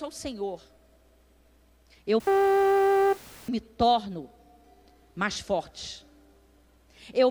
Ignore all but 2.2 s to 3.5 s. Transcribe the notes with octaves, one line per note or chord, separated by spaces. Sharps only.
G4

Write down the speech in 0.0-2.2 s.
ao Senhor, eu